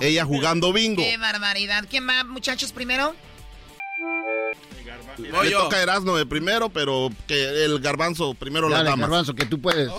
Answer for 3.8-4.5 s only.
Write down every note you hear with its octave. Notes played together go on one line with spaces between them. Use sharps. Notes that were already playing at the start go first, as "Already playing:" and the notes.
Already playing: G5
E4
A4 C#5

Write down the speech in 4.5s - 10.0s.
Le toca a Erasmo de primero, pero que el garbanzo primero la Dale, dama. Garbanzo, que tú puedes.